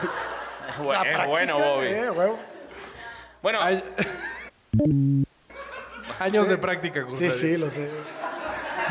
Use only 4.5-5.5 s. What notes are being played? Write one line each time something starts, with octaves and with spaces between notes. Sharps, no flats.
A2
D4
D#3
C#3